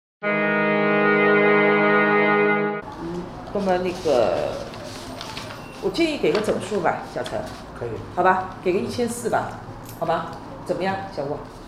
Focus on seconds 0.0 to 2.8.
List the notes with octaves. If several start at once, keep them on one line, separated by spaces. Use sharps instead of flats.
D#3 E3 G#3